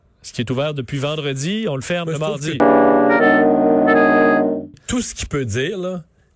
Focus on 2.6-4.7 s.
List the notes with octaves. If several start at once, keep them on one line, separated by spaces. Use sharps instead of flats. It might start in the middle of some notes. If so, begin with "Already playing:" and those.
Already playing: C#3 E3 G3 A#3 D4
A#4
F#2 D#3 G#3 B3 D4 A4
A4
G#4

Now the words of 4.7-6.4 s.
que tout ce qu'il peut dire, là,